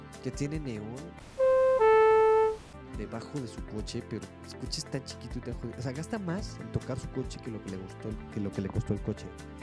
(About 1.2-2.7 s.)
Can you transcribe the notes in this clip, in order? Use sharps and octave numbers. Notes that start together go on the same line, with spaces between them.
C5
A4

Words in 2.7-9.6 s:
debajo de su coche, pero su coche es tan chiquito y tan jodido. O sea, gasta más en tocar su coche que lo que le costó, que lo que le costó el coche.